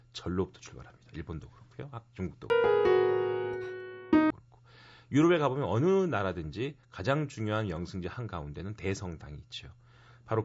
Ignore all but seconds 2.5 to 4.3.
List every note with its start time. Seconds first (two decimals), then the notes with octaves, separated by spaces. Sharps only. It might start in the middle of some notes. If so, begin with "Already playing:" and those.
Already playing: A#4 B4
2.64 G#4
2.85 F#4
4.13 D#4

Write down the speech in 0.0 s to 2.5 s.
절로부터 출발합니다. 일본도 그렇고요. 아, 중국도